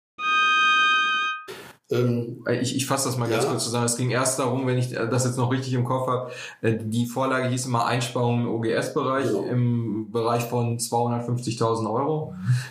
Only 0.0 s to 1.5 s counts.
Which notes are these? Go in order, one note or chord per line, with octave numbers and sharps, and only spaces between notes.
D#6 G6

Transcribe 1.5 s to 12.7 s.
Ähm, ich, ich fasse das mal ganz ja. kurz zusammen. Es ging erst darum, wenn ich das jetzt noch richtig im Kopf habe, äh, die Vorlage hieß immer Einsparungen im OGS-Bereich genau. im Bereich von 250.000 Euro,